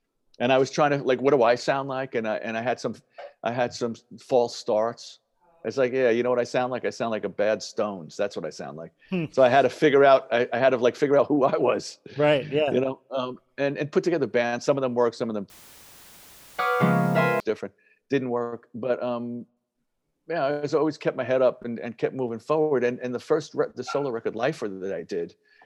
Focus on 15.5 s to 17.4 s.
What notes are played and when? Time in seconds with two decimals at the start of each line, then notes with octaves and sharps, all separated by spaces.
16.58 B4 C#5 F#5 D6 D#6 F6
16.80 C#3 F3 G#3 A#3 B3
17.15 A#4 B4 E5 G#5 B5 C6